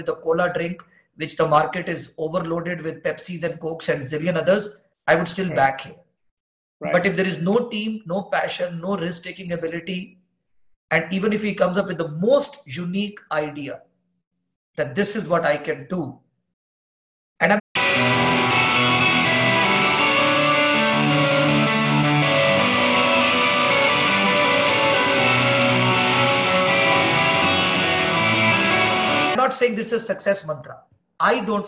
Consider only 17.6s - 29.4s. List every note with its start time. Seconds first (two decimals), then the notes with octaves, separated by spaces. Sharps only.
17.76 F#3 G4 B4
17.95 B2
18.14 E2
18.33 B2
18.51 E2 F#4 A4
18.69 B2
18.76 F#4
18.88 E2
19.01 F#4
19.07 E2
19.25 B2 E4 G4
19.44 G3
19.56 B4
19.62 G3 F#4 A4
19.81 D4
19.99 D4 A4 C#5
20.18 D4
20.36 D4
20.55 D4
20.74 A3
20.93 D3
21.11 C#4
21.30 D3
21.48 A3
21.67 A3
21.85 D3
22.04 D3
22.22 D4 C#5 E5
22.41 G2
22.59 B3 B4 D5
22.78 F#3
22.96 B3 C#5 E5
23.15 B3
23.21 B4 D5
23.33 B3
23.45 B4 D5
23.52 F#3
23.71 C#4 A4 C#5
23.89 D3 B4 D5
24.07 G3 B4 D5
24.26 D3 B4 D5
24.44 C#4 B4 D5
24.64 D3
24.69 A4 C#5
24.82 D3
24.94 G4 B4
25.00 C#4
25.19 B2 F#4 A4
25.37 C#4
25.57 B2
25.74 F#3
25.93 B2 F#4 A4
26.12 C#4
26.30 F#3
26.49 F#3
26.67 C#3 E4 G4
26.86 E3
26.92 F#4
27.05 E3
27.17 E4 G4
27.23 F#2
27.42 F#2 F#4
27.60 E3
27.78 E3 F#4
27.97 E3
28.16 A2 E4
28.34 A2 E4
28.52 G3 E4
28.71 A2 F#4
28.91 A2
29.09 D4